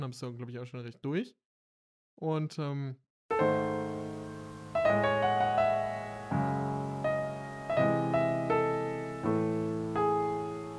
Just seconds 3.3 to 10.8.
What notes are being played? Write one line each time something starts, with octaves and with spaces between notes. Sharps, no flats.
A4
G#2 D#3 A3 C5
E5
A2 G#3 D#5
C#5
F#5
F#5
E5
F#2 C#3 G#3
D#5
E5
C3 E3 G#3 D#5
E5
A4
A2 E3 A3
G#4